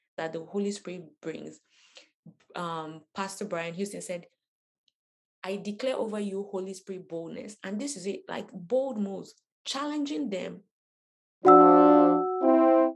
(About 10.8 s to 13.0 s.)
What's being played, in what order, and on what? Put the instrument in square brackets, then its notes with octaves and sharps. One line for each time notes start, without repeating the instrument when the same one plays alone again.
[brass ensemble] F3 D4 [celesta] F#4 F#5 E6
[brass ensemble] C4 E4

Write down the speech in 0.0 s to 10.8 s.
that the Holy Spirit brings. Um, Pastor Brian Houston said, I declare over you Holy Spirit boldness. And this is it, like bold moves challenging them